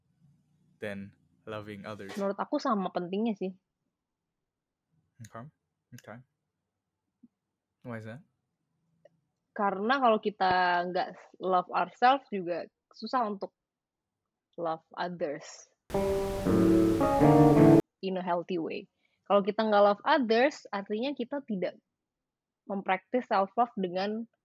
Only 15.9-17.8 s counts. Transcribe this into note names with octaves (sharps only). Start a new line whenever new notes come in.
G3
F#2 A2
C#4 D#5
D3 D#3 A#3
A2 D3 E3 A3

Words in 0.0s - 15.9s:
than loving others? Menurut aku sama pentingnya sih. Okay. Okay. Why is that? Karena kalau kita nggak love ourselves juga susah untuk love others